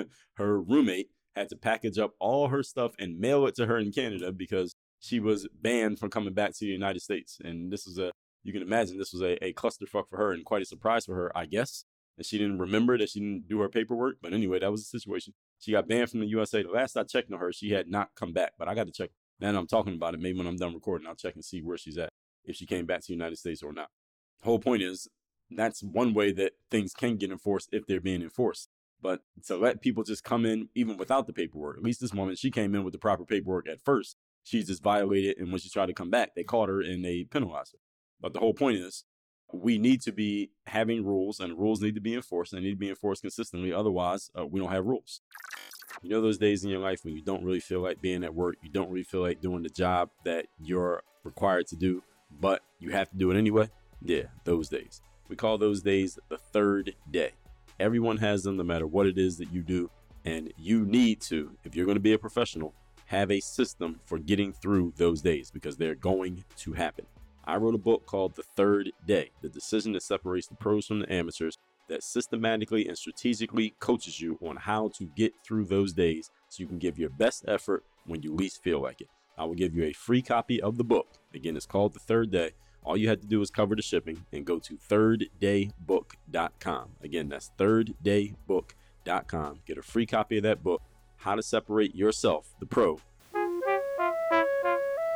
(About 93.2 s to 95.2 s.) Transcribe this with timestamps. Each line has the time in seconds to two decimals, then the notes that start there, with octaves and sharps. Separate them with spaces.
93.35 F4 G#4
93.61 C5
93.66 G4 C#5
93.99 F4 E5
94.31 E4 C#5
94.64 F4 C#5
94.97 E5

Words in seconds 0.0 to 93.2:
her roommate had to package up all her stuff and mail it to her in Canada because she was banned from coming back to the United States. And this was a, you can imagine this was a, a clusterfuck for her and quite a surprise for her, I guess. And she didn't remember that she didn't do her paperwork. But anyway, that was the situation. She got banned from the USA. The last I checked on her, she had not come back, but I got to check. Now that I'm talking about it, maybe when I'm done recording, I'll check and see where she's at, if she came back to the United States or not. The whole point is that's one way that things can get enforced if they're being enforced. But to let people just come in even without the paperwork, at least this woman, she came in with the proper paperwork at first. She just violated, and when she tried to come back, they caught her and they penalized her. But the whole point is, we need to be having rules, and rules need to be enforced, and they need to be enforced consistently. Otherwise, uh, we don't have rules. You know those days in your life when you don't really feel like being at work, you don't really feel like doing the job that you're required to do, but you have to do it anyway? Yeah, those days. We call those days the third day. Everyone has them no matter what it is that you do. And you need to, if you're going to be a professional, have a system for getting through those days because they're going to happen. I wrote a book called The Third Day The Decision That Separates the Pros from the Amateurs that systematically and strategically coaches you on how to get through those days so you can give your best effort when you least feel like it. I will give you a free copy of the book. Again, it's called The Third Day. All you have to do is cover the shipping and go to thirddaybook.com. Again, that's thirddaybook.com. Get a free copy of that book, How to Separate Yourself, the Pro,